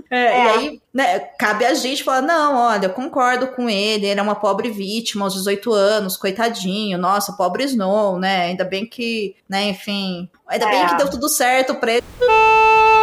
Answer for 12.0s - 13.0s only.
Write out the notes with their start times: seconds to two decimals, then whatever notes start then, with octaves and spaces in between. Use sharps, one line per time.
12.21 B4
12.28 A4